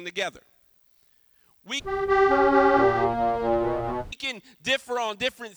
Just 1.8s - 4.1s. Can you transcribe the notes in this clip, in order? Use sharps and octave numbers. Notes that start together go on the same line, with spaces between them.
G4
G4
C#4
G4
A#2
A#3
A#2
A#2
B2
B2